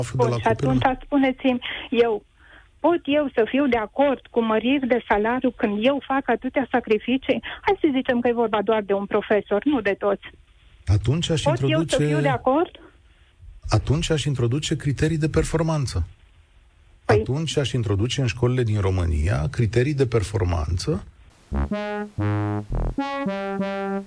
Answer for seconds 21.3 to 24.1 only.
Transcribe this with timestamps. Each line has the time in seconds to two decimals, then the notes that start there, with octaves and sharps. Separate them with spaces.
21.52 C#2
21.71 G#3
22.18 G#2
22.70 E1
22.98 C#4
23.26 G3
23.59 G3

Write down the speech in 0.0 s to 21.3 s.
aflu Bun, de la și copilul atunci spuneți-mi, eu pot eu să fiu de acord cu măriri de salariu când eu fac atâtea sacrificii? Hai să zicem că e vorba doar de un profesor, nu de toți. Atunci aș Pot introduce... eu să fiu de acord? Atunci aș introduce criterii de performanță. Păi... Atunci aș introduce în școlile din România criterii de performanță